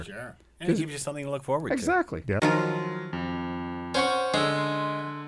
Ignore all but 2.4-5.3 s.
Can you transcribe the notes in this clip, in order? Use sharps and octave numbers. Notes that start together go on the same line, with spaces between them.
D#3 F3 F#3 F4 F6
F2
C#4 C5 F#5 C#6
D3 G#3 C6 E6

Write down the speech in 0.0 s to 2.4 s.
Sure. And it gives you something to look forward to. Exactly. Yeah.